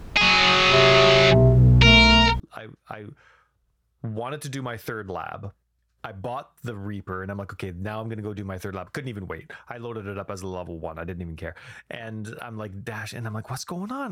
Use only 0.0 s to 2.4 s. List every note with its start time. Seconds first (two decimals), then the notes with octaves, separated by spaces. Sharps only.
0.17 F#3 G#4
0.69 C3
1.31 B1
1.82 A3 A#4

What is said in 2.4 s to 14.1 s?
I I wanted to do my third lab I bought the Reaper and I'm like, okay, now I'm gonna go do my third lab. Couldn't even wait. I loaded it up as a level one. I didn't even care. And I'm like, dash, and I'm like, what's going on?